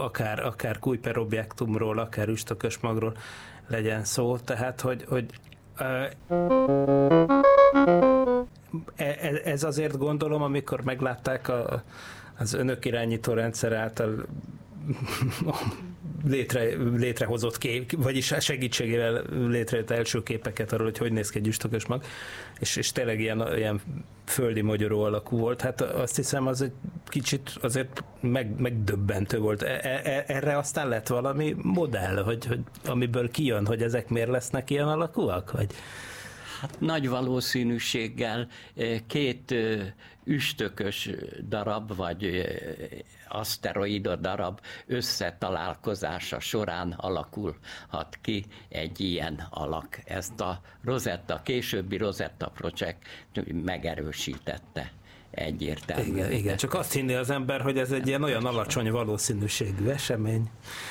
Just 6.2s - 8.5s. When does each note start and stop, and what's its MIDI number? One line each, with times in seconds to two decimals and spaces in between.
6.31 6.45 53
6.49 6.63 60
6.68 6.83 49
6.87 7.07 49
7.10 7.22 52
7.29 7.41 61
7.44 7.55 73
7.57 7.69 73
7.74 7.86 61
7.86 8.01 53
8.01 8.23 60
8.26 8.40 59